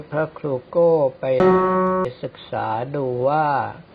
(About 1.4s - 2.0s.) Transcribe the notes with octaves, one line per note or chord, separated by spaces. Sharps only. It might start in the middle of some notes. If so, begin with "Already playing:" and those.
Already playing: F#3